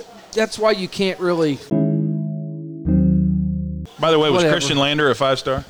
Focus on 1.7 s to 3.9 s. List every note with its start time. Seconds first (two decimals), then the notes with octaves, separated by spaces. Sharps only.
1.71 D#3 G#3 C#4 E4
2.85 D#2 D#3 F#3 C4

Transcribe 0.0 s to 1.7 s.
that's why you can't really.